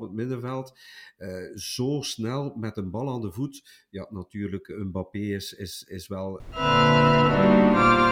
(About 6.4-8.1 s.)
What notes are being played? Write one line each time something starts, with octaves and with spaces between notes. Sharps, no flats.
A#2 D3 C4 B4 E5 F6
G3 A#3 B3 D4 D#4 F#4
A#2 F4 C5 D6 F6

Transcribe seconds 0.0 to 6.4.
het middenveld uh, zo snel met een bal aan de voet, ja natuurlijk Mbappé is, is, is wel